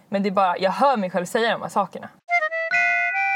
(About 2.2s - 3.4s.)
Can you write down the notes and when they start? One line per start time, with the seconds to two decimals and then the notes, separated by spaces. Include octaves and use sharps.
2.30 F5
2.41 D#5
2.50 E5
2.71 F5 F#6 B6 D#7
3.13 G5